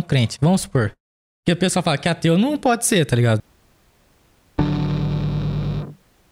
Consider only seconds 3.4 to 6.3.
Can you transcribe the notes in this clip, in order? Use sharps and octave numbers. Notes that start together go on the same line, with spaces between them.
G#1 D3 F#3 D4